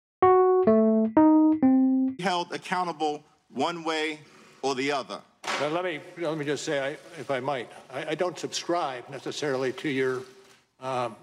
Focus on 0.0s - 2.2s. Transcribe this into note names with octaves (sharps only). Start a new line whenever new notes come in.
F#4
A3
D#4
C4